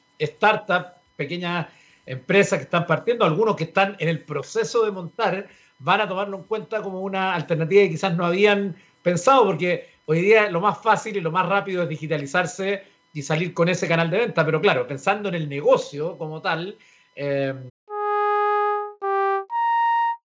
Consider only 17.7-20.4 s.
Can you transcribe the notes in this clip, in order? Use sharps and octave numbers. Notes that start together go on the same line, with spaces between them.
G#4
G4
A#5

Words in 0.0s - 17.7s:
startups, pequeñas empresas que están partiendo, algunos que están en el proceso de montar, van a tomarlo en cuenta como una alternativa que quizás no habían pensado, porque hoy día lo más fácil y lo más rápido es digitalizarse y salir con ese canal de venta, pero claro, pensando en el negocio como tal, eh,